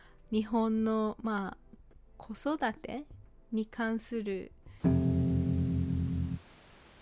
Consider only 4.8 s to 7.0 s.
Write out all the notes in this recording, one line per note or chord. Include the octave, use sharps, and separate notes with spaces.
E1 F2 C3